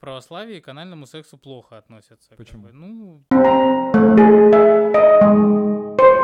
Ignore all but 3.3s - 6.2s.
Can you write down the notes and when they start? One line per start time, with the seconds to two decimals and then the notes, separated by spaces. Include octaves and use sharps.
3.31 C4
3.45 A#5
3.94 A3
4.18 G#4
4.53 E5
4.94 D#5
5.21 G#3
5.99 C5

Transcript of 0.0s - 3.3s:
православии к анальному сексу плохо относятся. как Почему? бы. Ну,